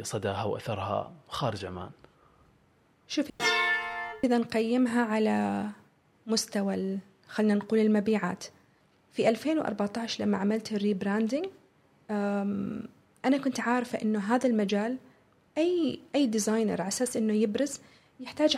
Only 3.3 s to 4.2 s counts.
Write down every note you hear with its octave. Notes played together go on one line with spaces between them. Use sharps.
A#3 F4 A4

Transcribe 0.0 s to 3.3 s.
صداها وأثرها خارج عمان؟ شوف